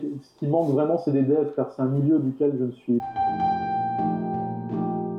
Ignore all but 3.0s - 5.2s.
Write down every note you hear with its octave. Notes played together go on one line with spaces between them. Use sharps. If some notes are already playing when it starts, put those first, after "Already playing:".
Already playing: A#2 G5
G5
F3 A3 D#4 G4
G5
A#2
F3 A3 D#4 G4
A#2
F3 A3 D#4 G4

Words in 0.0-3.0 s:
ce qui manque vraiment, c'est des devs, car c'est un milieu duquel je ne suis